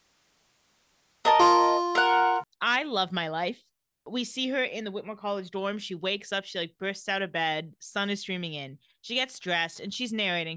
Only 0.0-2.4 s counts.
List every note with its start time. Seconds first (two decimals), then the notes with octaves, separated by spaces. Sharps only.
1.25 A#4 D#5 A5
1.40 F4
1.95 A#4 F#5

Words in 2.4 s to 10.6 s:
I love my life. We see her in the Whitmore College dorm. She wakes up, she like bursts out of bed, sun is streaming in. She gets dressed and she's narrating.